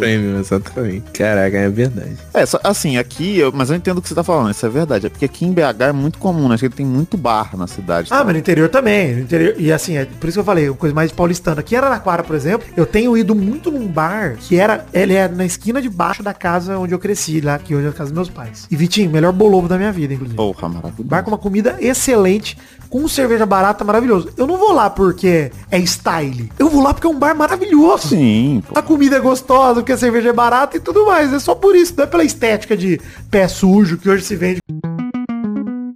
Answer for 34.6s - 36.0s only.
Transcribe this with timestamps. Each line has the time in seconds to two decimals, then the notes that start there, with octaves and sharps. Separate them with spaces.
34.69 D#3
34.84 E3
34.99 B3
35.14 B3
35.29 A#3
35.44 G#3
35.56 C#4
35.67 B3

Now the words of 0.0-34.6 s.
Premium, exatamente. Caraca, é verdade. É, só, assim, aqui, eu- mas eu entendo o que você tá falando, isso é verdade. É porque aqui em BH é muito comum, né? Acho que tem muito bar na cidade. Ah, tá? mas no interior também. No interior, e assim, é por isso que eu falei, uma coisa mais paulistana. Aqui em Araraquara, por exemplo, eu tenho ido muito num bar que era. Ele é na esquina de baixo da casa onde eu cresci, lá, que hoje é a casa dos meus pais. E Vitinho, melhor bolovo da minha vida, inclusive. Porra, maravilhoso. Bar com uma comida excelente, com cerveja barata, maravilhoso. Eu não vou lá porque é, é style. Eu vou lá porque é um bar maravilhoso. Sim, pô. A comida é gostosa, porque a cerveja é barata e tudo mais. É só por isso, não é pela estética de pé sujo, que hoje se vende